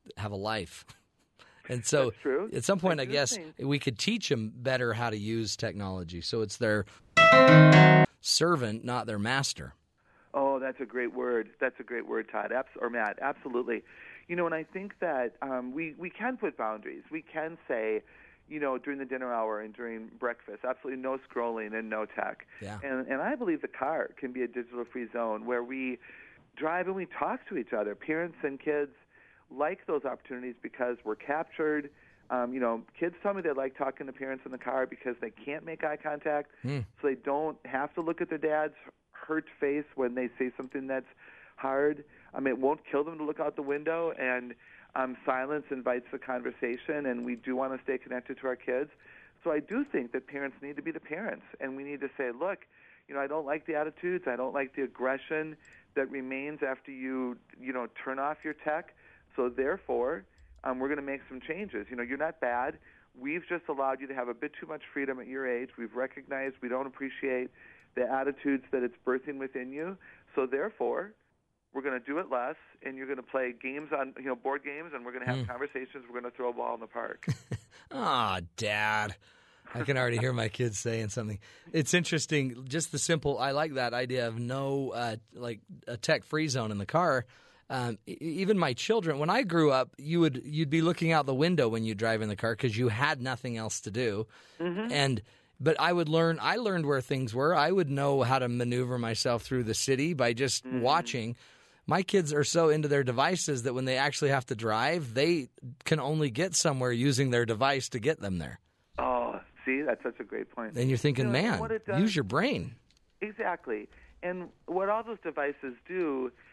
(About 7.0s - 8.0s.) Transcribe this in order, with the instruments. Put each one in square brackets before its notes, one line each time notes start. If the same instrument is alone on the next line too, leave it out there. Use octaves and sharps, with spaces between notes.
[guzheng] E5
C4
D#3
F#3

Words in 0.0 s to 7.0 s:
have a life. And so, at some point, I, guess we could teach them better how to use technology. So it's their